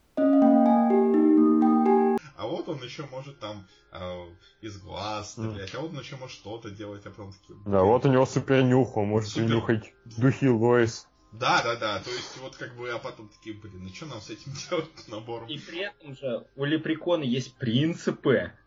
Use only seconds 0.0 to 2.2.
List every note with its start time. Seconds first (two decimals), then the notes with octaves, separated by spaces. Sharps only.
0.17 C#4 D#5
0.33 F5
0.42 A#3 G5
0.66 A#3 G#5
0.90 G4
1.14 D#4
1.37 A#3
1.61 A#3 G5
1.86 G4 G#5